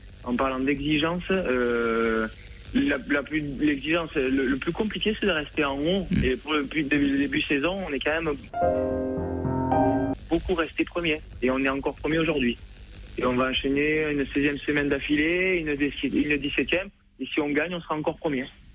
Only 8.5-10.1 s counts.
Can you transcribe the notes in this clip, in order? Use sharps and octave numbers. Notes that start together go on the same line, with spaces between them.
F5
F1 C5 D#5
F1
F2
C3
A1 D#5 G5